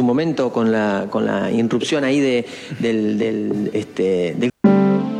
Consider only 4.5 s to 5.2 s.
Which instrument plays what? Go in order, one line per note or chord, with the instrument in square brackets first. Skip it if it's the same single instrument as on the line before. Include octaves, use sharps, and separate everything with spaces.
[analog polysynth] D3 A3 C4 [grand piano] G3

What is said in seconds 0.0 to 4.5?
momento con la, con la irrupción ahí de, del, este, del